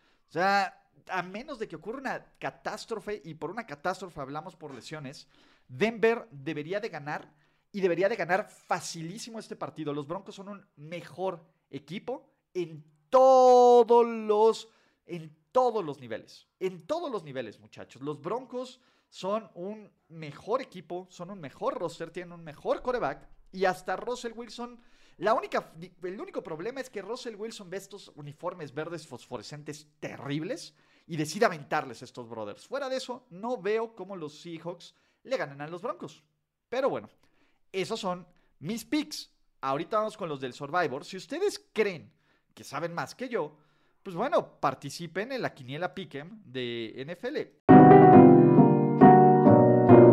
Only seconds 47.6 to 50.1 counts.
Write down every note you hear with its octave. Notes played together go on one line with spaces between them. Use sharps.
C3 D#3 G3 B3 F#4
F#4
G4
F#4
C3 D#3 G3 B3 F4
D3 G3 A#3
D3 G3 A#3 F#4
B2 F#3 A#3 D4
B2 F#3 A#3 D4 F4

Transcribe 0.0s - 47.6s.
O sea, a menos de que ocurra una catástrofe, y por una catástrofe hablamos por lesiones, Denver debería de ganar y debería de ganar facilísimo este partido. Los Broncos son un mejor equipo en todos los, en todos los niveles. En todos los niveles, muchachos. Los Broncos son un mejor equipo, son un mejor roster, tienen un mejor coreback. Y hasta Russell Wilson, la única, el único problema es que Russell Wilson ve estos uniformes verdes fosforescentes terribles y decide aventarles a estos brothers. Fuera de eso, no veo cómo los Seahawks le ganan a los Broncos. Pero bueno, esos son mis picks. Ahorita vamos con los del Survivor. Si ustedes creen que saben más que yo, pues bueno, participen en la quiniela Pick'em de NFL.